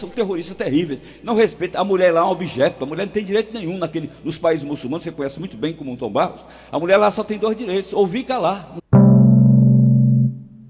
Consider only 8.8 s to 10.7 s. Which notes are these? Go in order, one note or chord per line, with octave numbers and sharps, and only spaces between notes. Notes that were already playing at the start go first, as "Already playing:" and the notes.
C3 G3 A3